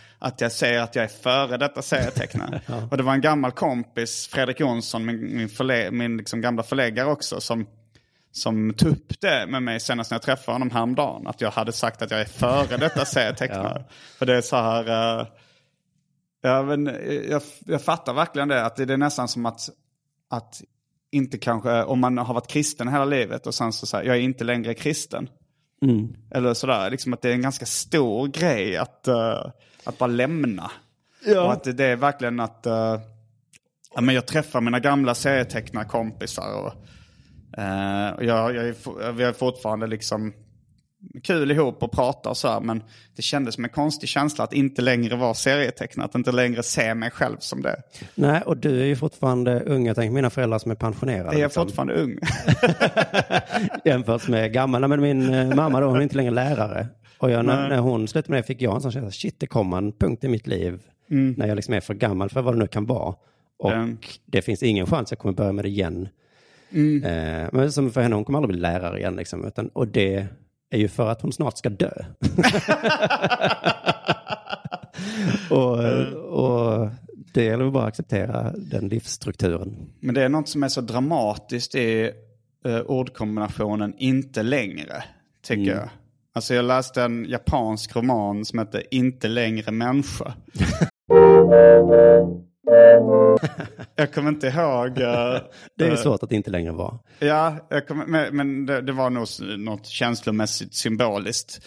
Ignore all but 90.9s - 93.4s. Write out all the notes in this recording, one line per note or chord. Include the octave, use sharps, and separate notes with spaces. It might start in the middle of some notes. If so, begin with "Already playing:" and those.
F2 D3 F3 G4 A#4
A#4 D5
A#4 D5
A#2 A3 C4 A#4 D5
A4 C5